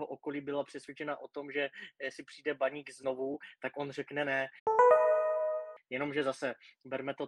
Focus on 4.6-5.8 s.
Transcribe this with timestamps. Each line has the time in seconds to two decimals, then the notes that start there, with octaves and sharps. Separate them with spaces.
4.67 A4
4.79 B4
4.91 D#5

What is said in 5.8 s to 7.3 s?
jenomže zase berme to